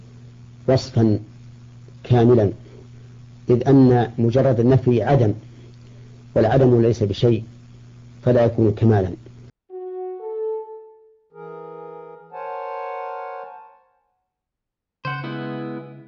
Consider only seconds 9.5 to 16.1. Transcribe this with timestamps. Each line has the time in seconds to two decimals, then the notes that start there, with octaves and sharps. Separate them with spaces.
9.71 F#4
10.20 A4
11.33 E3 G#4 A#4
12.32 A#4 C5 C#5 F#5 G#5 A5
15.05 C#3 C5 F#5
15.24 G#3 B3 E4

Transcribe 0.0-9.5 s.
وصفا كاملا إذ أن مجرد النفي عدم والعدم ليس بشيء فلا يكون كمالا.